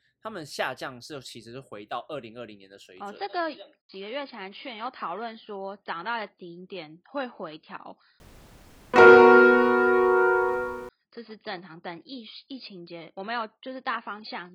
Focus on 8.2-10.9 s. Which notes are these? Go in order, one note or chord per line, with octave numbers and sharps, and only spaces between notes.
B3 F#4 A#4